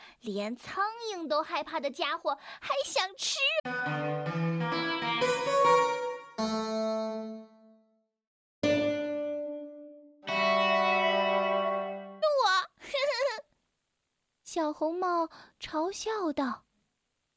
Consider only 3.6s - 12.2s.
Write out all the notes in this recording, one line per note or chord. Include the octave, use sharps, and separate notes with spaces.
B3
D3
E3
A#3
E4
A#3
B4
C#5
A#4
A3
D4
G3 F#4 E5 B5